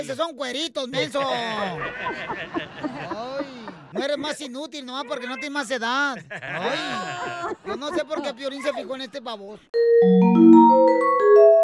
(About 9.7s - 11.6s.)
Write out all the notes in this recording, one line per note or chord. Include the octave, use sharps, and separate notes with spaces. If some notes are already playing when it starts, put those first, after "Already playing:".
A#4
F#3
A#3
E4
A#5
C5
B4
C#6
G#4
E5